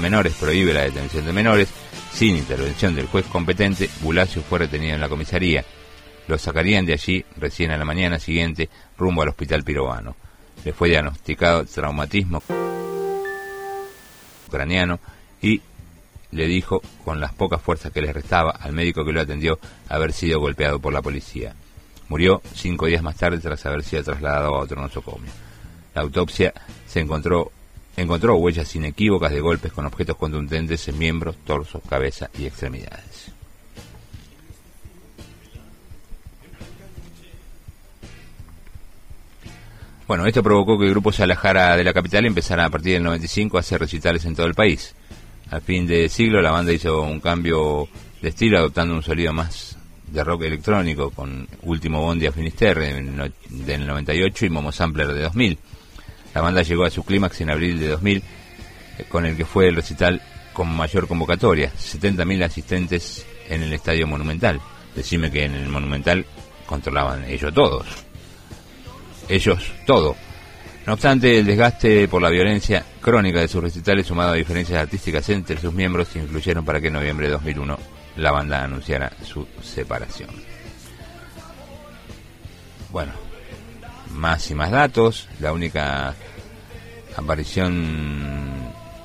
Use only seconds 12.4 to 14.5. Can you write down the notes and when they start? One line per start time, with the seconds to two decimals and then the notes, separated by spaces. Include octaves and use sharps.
12.50 F3 G4 A#4
13.25 A6